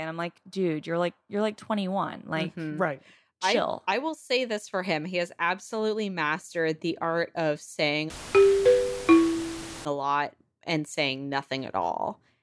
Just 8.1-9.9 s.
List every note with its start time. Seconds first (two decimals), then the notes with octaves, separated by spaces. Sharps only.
8.35 G4
8.66 B4
9.09 E4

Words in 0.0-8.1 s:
And I'm like, dude, you're like you're like 21, like mm-hmm. right. Chill. I, I will say this for him: he has absolutely mastered the art of saying